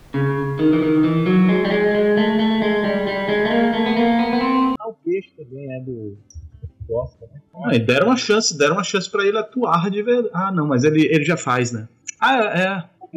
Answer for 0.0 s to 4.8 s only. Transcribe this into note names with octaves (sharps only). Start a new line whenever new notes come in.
C#3
D#3
E3
D#3
E3
F#3
G#3
G3
G#3
G#3
A3
A3
G#3
G3
G3
G#3
A3
A#3
A3
B3
A#3
B3
B3
C4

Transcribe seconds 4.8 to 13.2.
Ah, o peixe também é do. Gosta, né? Ah, e deram uma chance, deram uma chance pra ele atuar de verdade. Ah, não, mas ele, ele já faz, né? Ah, é.